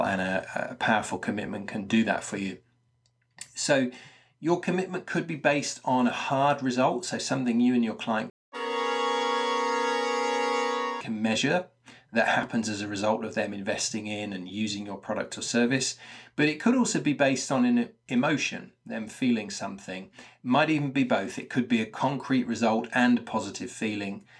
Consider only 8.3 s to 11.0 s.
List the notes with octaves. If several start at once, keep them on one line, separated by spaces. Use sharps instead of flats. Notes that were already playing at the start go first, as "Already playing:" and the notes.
B3 C#4 G#4 A#4 C#5 A#5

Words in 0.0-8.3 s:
And a, a powerful commitment can do that for you. So, your commitment could be based on a hard result, so something you and your client